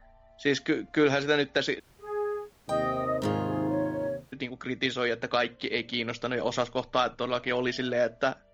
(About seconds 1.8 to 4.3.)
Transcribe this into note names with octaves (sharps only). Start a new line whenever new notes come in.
G#4
D#2 C3 D#5 G5 D#6
G#2 D#3 F4 G#4
C#5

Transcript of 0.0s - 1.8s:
siis ky- kyllähän sitä nyt tässä